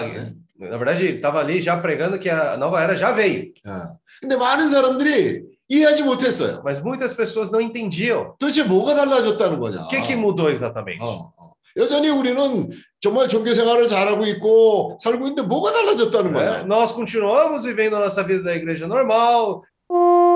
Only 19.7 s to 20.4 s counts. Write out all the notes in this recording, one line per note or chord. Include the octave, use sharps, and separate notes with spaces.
F4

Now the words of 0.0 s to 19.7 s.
돼. na verdade, estava ali já pregando que a nova era já veio. 어. 근데 많은 사람들이 이해하지 못했어요. Mas muitas pessoas não entendiam. 도대체 뭐가 달라졌다는 거냐? O que, que mudou exatamente? 어, 어. 여전히 우리는 정말 종교 생활을 잘하고 있고 살고 있는데 뭐가 달라졌다는? 거야? Nós continuamos vivendo a nossa vida da igreja normal,